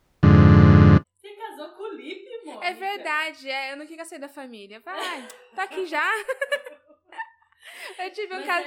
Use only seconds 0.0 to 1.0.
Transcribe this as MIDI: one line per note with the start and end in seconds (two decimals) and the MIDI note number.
0.23 0.97 41
0.23 0.97 44
0.23 0.97 50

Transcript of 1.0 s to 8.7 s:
Você casou com o Lipe, Mônica. É verdade, é, eu não queria sair da família. Vai, tá aqui já. Eu tive um Mas caso.